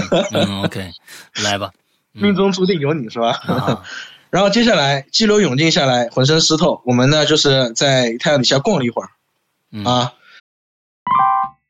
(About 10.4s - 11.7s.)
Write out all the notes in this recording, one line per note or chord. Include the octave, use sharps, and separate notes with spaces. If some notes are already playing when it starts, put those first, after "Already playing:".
G5 B5 C6 D6